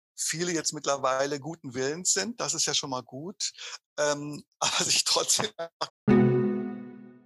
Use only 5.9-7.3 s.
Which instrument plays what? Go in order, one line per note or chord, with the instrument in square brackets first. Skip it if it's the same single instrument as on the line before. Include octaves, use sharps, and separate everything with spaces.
[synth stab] C3 B3 F#4 [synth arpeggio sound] G#3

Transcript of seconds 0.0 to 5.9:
viele jetzt mittlerweile guten Willens sind. Das ist ja schon mal gut. Ähm, aber sich trotzdem einfach